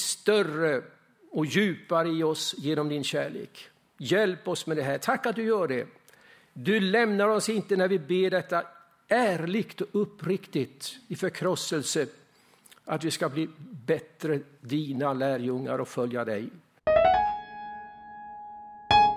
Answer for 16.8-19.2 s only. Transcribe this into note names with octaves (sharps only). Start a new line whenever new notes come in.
D#5
E5
F#5
G#5
G#5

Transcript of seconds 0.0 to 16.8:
större och djupare i oss genom din kärlek. Hjälp oss med det här. Tack att du gör det. Du lämnar oss inte när vi ber detta ärligt och uppriktigt i förkrosselse, att vi ska bli bättre dina lärjungar och följa dig.